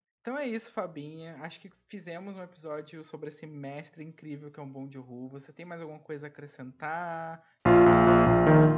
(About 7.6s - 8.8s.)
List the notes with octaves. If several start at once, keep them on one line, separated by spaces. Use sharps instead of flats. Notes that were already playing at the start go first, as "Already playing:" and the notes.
A#1 F4
A#1
A#1
A#1
D#3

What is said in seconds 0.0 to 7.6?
Então é isso, Fabinha. Acho que fizemos um episódio sobre esse mestre incrível que é um Bom de Ru. Você tem mais alguma coisa a acrescentar?